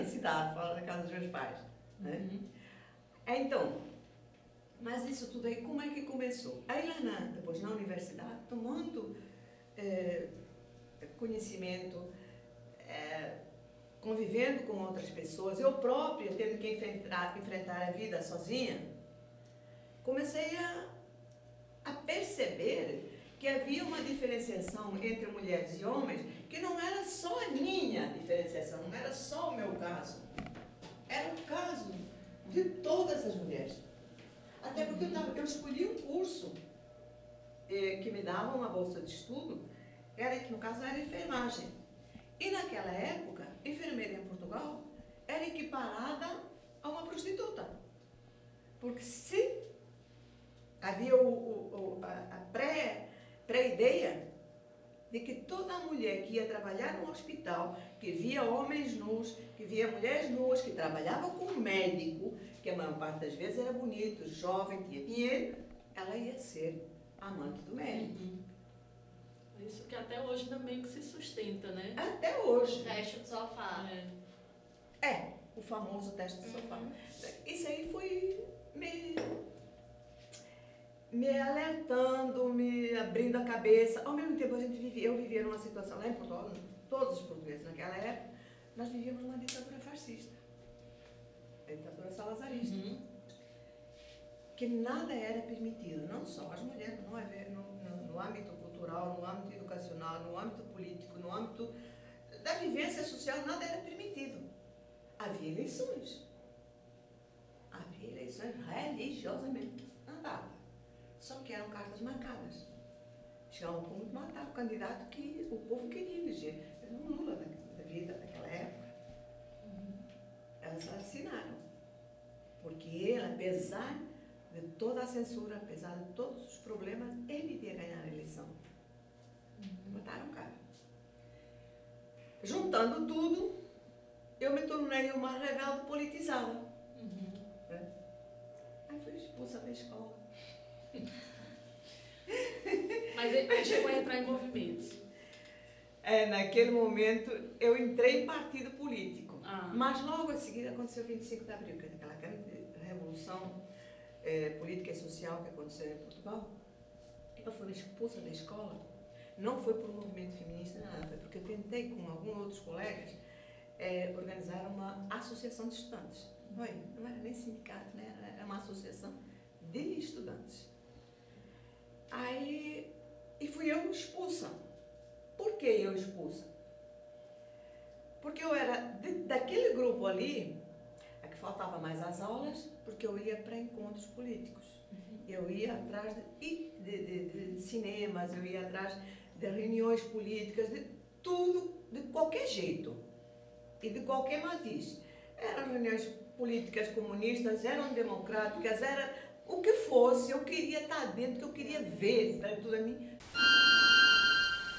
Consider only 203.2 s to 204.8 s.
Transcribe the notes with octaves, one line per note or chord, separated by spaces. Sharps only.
F6 G6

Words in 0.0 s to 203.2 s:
na cidade, fora da casa dos meus pais. Né? É, Então, mas isso tudo aí, como é que começou? Aí lá na, depois na universidade, tomando eh, conhecimento, eh, convivendo com outras pessoas, eu própria tendo que enfrentar, enfrentar a vida sozinha, comecei a, a perceber que havia uma diferenciação entre mulheres e homens que não era só a minha diferenciação, não era só o meu caso. Era o caso de todas as mulheres. Até porque eu, tava, eu escolhi um curso eh, que me dava uma bolsa de estudo, era, no caso era enfermagem. E naquela época, enfermeira em Portugal era equiparada a uma prostituta. Porque se havia o, o, o- a, a pré, pré-ideia de que toda mulher que ia trabalhar num hospital, que via homens nus, que via mulheres nuas, que trabalhava com um médico, que a maior parte das vezes era bonito, jovem, tinha dinheiro, ela ia ser amante do médico. Uhum. Isso que até hoje meio que se sustenta, né? Até hoje. Teste do sofá. É. É, o famoso teste do sofá. Uhum. Isso aí foi me, me alertando, me abrindo a cabeça. Ao mesmo tempo, a gente vivia, eu vivia numa situação lá em Portugal, todos os portugueses naquela época, nós vivíamos numa ditadura fascista. A ditadura salazarista. Uhum. Que nada era permitido, não só as mulheres, não é, no, no, no âmbito cultural, no âmbito educacional, no âmbito político, no âmbito da vivência social, nada era permitido. Havia eleições. Havia eleições religiosamente andadas. Só que eram cartas marcadas. Ao ponto de matar o candidato que o povo queria eleger. Era um Lula da, da vida daquela época. Elas assassinaram. Porque ele, apesar de toda a censura, apesar de todos os problemas, ele ia ganhar a eleição. Mataram o cara. Juntando tudo, eu me tornei uma rebelde politizada. Uhum. Aí fui expulsa da escola. Mas ele chegou a entrar em movimentos. É, naquele momento eu entrei em partido político. Ah. Mas logo a seguir aconteceu o 25 de abril, que é aquela grande revolução eh, política e social que aconteceu em Portugal. Eu fui expulsa da escola. Não foi por um movimento feminista, nada, foi porque eu tentei, com alguns outros colegas, eh, organizar uma associação de estudantes. Não, é? não era nem sindicato, né? era uma associação de estudantes. Aí, e fui eu expulsa. Por que eu expulsa? Porque eu era de- daquele grupo ali, a que faltava mais as aulas, porque eu ia para encontros políticos. Eu ia atrás de, de, de- de cinemas, eu ia atrás de reuniões políticas, de tudo, de qualquer jeito e de qualquer matiz. Eram reuniões políticas comunistas, eram democráticas, era o que fosse, eu queria estar dentro, que eu queria ver, para tudo a mim,